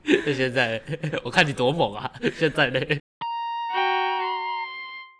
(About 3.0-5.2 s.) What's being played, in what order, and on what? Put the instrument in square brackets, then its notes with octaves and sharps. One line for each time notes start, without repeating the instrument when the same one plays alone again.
[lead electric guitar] A#5
[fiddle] F#4 G5
C6